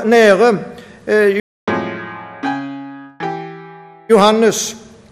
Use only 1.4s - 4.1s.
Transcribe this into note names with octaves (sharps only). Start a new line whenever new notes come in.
F2 A2 F3 F#3 G#3
C#3 G5 G#5
E3 G4